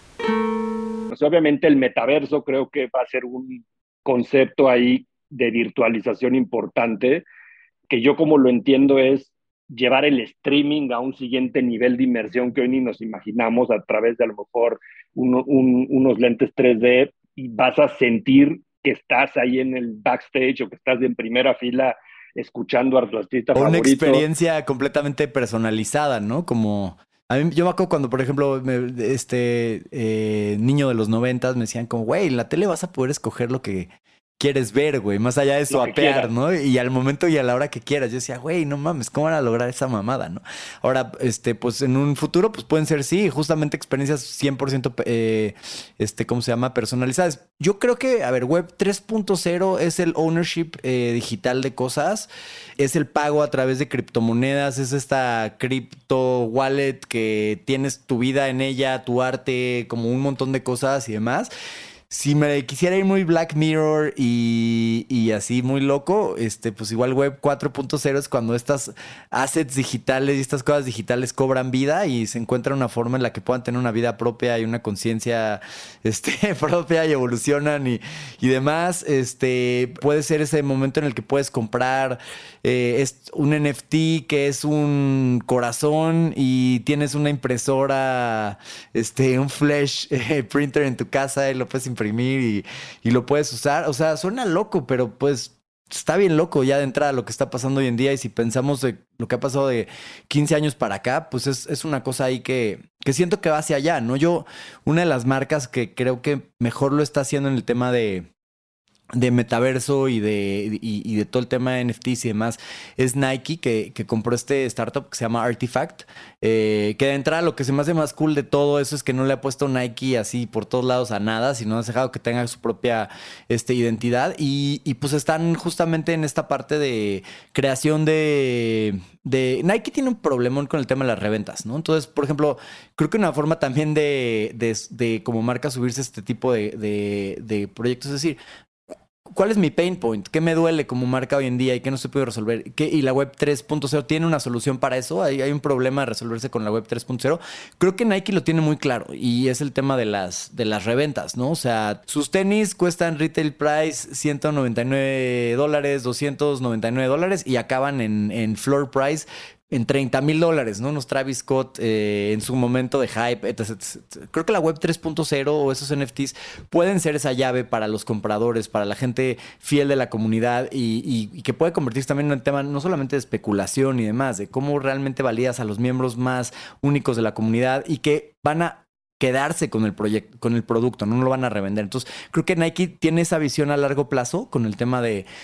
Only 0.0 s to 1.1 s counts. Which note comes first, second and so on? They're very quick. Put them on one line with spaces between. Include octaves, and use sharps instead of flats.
A#4 A4 A3